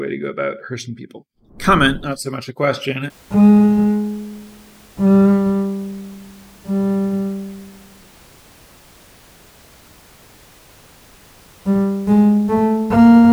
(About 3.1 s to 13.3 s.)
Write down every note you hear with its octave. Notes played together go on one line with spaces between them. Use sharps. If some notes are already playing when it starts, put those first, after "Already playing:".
G#3
G3
G3
G3
G#3
A3
A#3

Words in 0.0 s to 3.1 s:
way to go about Hearsing people comment, not so much a question.